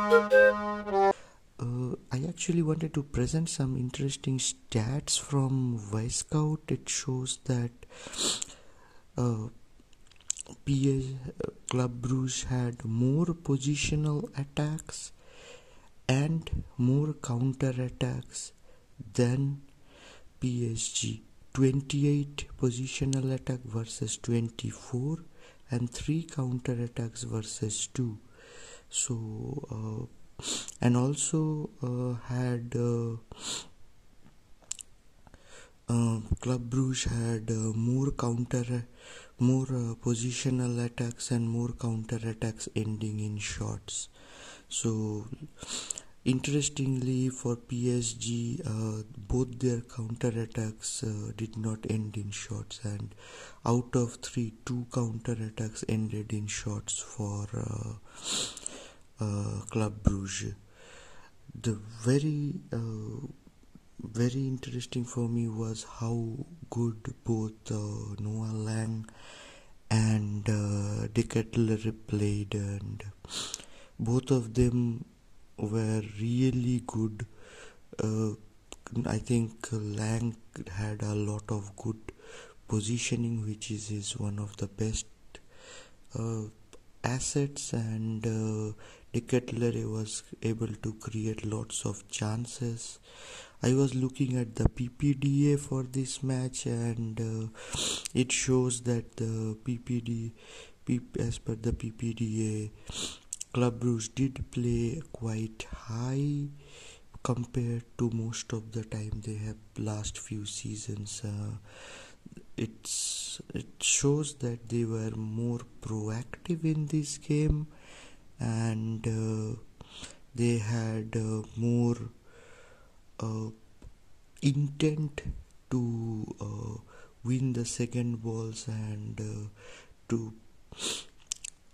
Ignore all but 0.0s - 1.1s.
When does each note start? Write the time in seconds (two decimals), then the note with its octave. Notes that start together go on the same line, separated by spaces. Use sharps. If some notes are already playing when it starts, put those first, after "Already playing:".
Already playing: G#3
0.10 A#4
0.31 G#3 C5
0.85 G#3
0.90 G3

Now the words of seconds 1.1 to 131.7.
Uh, I actually wanted to present some interesting stats from Scout. It shows that uh, PS Club Brugge had more positional attacks and more counter attacks than PSG. 28 positional attack versus 24 and 3 counter attacks versus 2 so uh, and also uh, had uh, uh Club Brugge had uh, more counter more uh, positional attacks and more counter attacks ending in shots so interestingly for PSG uh, both their counter attacks uh, did not end in shots. And out of 3 two counter attacks ended in shots for uh, uh Club Brugge. The very uh, very interesting for me was how good both uh, Noah Lang and uh, De Ketelaere played, and both of them were really good. Uh, I think Lang had a lot of good positioning, which is, one of the best uh, assets, and uh, De Ketelaere was able to create lots of chances. I was looking at the PPDA for this match and uh, it shows that the PPD as per the PPDA Club Brugge did play quite high compared to most of the time they have last few seasons. Uh, it's it shows that they were more proactive in this game and uh, they had uh, more uh, intent to uh, win the second balls and uh, to